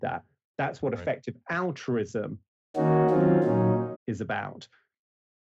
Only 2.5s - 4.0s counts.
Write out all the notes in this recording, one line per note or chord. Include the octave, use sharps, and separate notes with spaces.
D#3 A#3 C#4 D#4 F#4
D#3 F#3 C4 C#4 F4
A#2 F#3 C#4 D#4